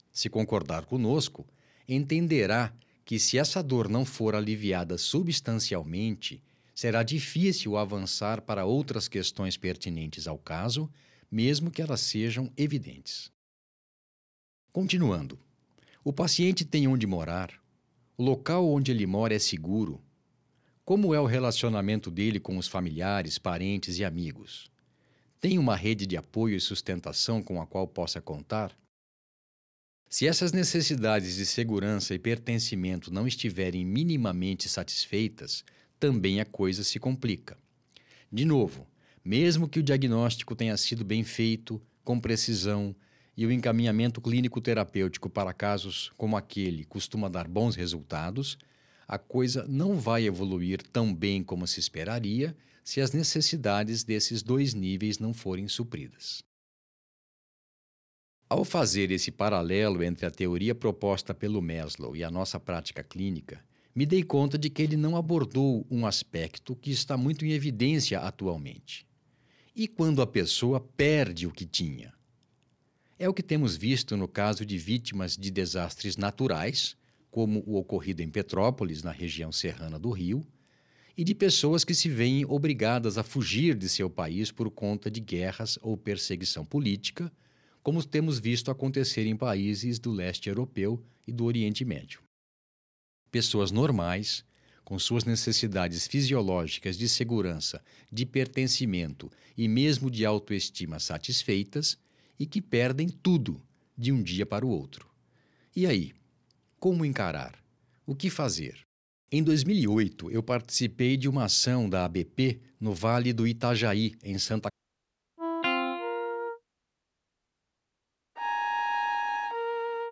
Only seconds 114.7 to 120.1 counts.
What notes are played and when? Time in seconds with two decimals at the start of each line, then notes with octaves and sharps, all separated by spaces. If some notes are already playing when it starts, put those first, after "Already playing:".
115.40 E4
115.64 C4 F4
116.00 A#4
118.38 G#5 A#5
119.53 A#4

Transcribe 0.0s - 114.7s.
Se concordar conosco, entenderá que se essa dor não for aliviada substancialmente, será difícil avançar para outras questões pertinentes ao caso, mesmo que elas sejam evidentes. Continuando, o paciente tem onde morar, o local onde ele mora é seguro. Como é o relacionamento dele com os familiares, parentes e amigos? Tem uma rede de apoio e sustentação com a qual possa contar? Se essas necessidades de segurança e pertencimento não estiverem minimamente satisfeitas, também a coisa se complica. De novo, mesmo que o diagnóstico tenha sido bem feito, com precisão, e o encaminhamento clínico-terapêutico para casos como aquele costuma dar bons resultados, a coisa não vai evoluir tão bem como se esperaria se as necessidades desses dois níveis não forem supridas. Ao fazer esse paralelo entre a teoria proposta pelo Maslow e a nossa prática clínica, me dei conta de que ele não abordou um aspecto que está muito em evidência atualmente. E quando a pessoa perde o que tinha? É o que temos visto no caso de vítimas de desastres naturais, como o ocorrido em Petrópolis, na região serrana do Rio, e de pessoas que se veem obrigadas a fugir de seu país por conta de guerras ou perseguição política como temos visto acontecer em países do leste europeu e do Oriente Médio. Pessoas normais, com suas necessidades fisiológicas de segurança, de pertencimento e mesmo de autoestima satisfeitas e que perdem tudo de um dia para o outro. E aí? Como encarar? O que fazer? Em 2008, eu participei de uma ação da ABP no Vale do Itajaí, em Santa